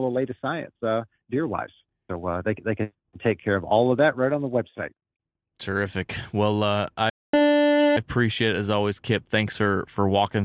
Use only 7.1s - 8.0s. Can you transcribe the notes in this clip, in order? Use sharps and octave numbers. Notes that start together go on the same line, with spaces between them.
D4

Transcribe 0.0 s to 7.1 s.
the latest science uh, deer wise. So uh, they, they can take care of all of that right on the website. Terrific. Well, uh, I